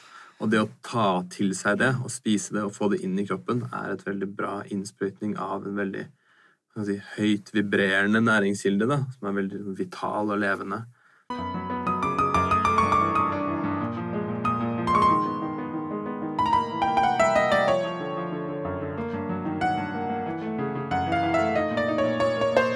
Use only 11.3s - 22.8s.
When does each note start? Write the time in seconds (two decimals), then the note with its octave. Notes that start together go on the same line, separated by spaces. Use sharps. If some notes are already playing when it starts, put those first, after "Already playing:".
Already playing: B3 B5
11.38 F#2
11.54 F#3
11.70 B3
11.86 F#3 D#6
12.03 C#3 D6
12.18 C#3 D#6
12.34 F#2 D6
12.51 A3 D#6
12.65 A3 D6
12.78 G2 C#6
12.92 D6
12.99 E3
13.15 G2 D#6
13.32 D4
13.48 E3
13.64 G2
13.81 A#2
13.97 F3
14.13 G#3
14.28 A#2
14.44 A#2 D#6
14.60 A#2
14.78 F3
14.87 C6
14.94 G#3 C#6
15.02 C6
15.10 D#3
15.26 B3
15.42 D#3
15.58 B3
15.74 D#3
15.91 G#3
16.06 B3
16.22 D#3
16.38 A2 B5
16.46 A#5
16.53 A#3 B5
16.71 E3
16.82 G5
16.87 A#3
16.97 G5
17.03 A#3 F#5
17.19 G3 E5
17.35 A#3 D#5
17.52 G3 D5
17.67 F3 C#5
17.84 F3
18.00 D3
18.17 F3
18.32 D3
18.48 D3
18.65 F#2
18.81 D3
18.97 A#3
19.13 G2
19.29 F#3
19.45 D#3
19.61 D#3 F#5
19.77 G2
19.94 A#3
20.09 A#3
20.26 E3
20.42 A3
20.58 C#3
20.75 C#3
20.91 F#2 F#5
21.06 E3
21.12 F5
21.23 E3
21.34 A3 E5
21.56 D#4 D#5
21.71 A#2
21.77 D5
21.88 D#4
21.98 C#5
22.03 A#2
22.20 A#2 C#5
22.37 A#3 C#5
22.52 A#2 C5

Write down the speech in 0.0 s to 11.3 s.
Og det å ta til seg det og spise det og få det inn i kroppen er et veldig bra innsprøytning av en veldig si, høyt vibrerende næringskilde, da, som er veldig vital og levende.